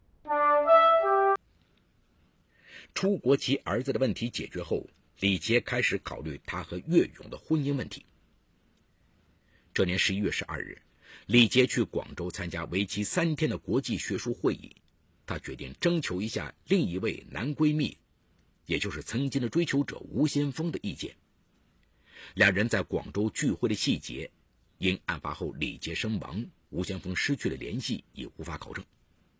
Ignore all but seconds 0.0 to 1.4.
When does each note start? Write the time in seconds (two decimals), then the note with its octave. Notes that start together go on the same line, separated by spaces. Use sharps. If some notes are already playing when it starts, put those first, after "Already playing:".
0.28 D4
0.66 E5
1.02 G4